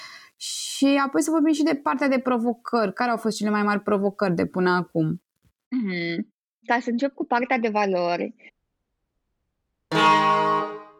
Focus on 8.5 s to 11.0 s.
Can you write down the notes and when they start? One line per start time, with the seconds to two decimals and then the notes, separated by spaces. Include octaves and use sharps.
9.92 D#3 G#3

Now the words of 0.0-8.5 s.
Și apoi să vorbim și de partea de provocări. Care au fost cele mai mari provocări de până acum? Mm-hmm. Ca să încep cu partea de valori,